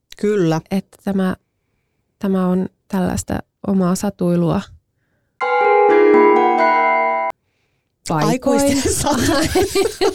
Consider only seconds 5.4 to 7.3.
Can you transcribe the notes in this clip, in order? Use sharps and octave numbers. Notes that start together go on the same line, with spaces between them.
B4 G5 G#5 C6 F6 C7
G#4 A#4
D#4 F4 G#4 G#6 C7
A#3 F4 G5 B5
A#4 F#5 G5
E5 G5 B5 F#6 C7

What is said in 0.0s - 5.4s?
Kyllä. että tämä, tämä on tällaista omaa satuilua–